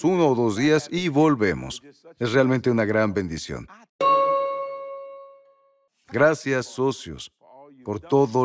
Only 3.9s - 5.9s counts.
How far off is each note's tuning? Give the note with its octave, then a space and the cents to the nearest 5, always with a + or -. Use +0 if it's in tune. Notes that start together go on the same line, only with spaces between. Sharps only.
C#5 -15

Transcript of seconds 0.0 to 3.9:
uno o dos días y volvemos. Es realmente una gran bendición.